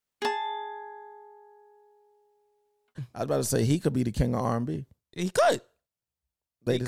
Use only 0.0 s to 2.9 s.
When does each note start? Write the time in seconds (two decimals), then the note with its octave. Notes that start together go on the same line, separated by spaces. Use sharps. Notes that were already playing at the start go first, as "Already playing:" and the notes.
0.22 G#4 A5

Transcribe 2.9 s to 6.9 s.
I was about to say he could be the king of R&B. He could. Ladies